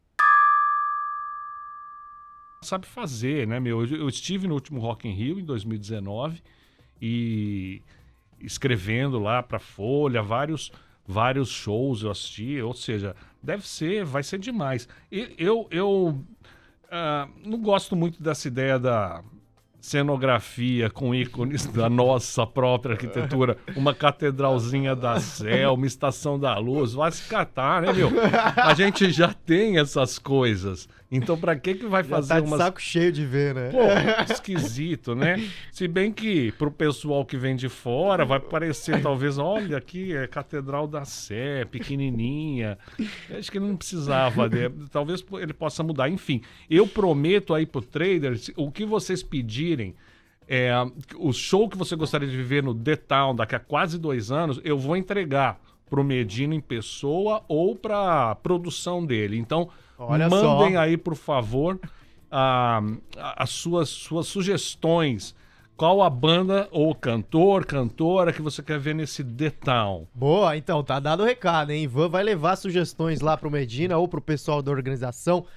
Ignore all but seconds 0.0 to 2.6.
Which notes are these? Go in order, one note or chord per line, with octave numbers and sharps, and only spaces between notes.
D6 D#6 G#6 A6